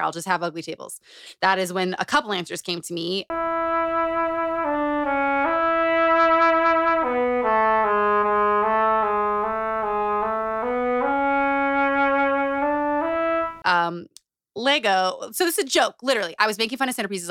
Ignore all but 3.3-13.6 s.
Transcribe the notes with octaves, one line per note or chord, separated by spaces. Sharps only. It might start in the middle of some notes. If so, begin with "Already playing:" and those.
Already playing: E4
D4
C#4
E4
B3
A3
G#3
G#3
A3
G#3
A3
G#3
A3
B3
C#4
D4
E4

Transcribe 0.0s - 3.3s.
I'll just have ugly tables. That is when a couple answers came to me.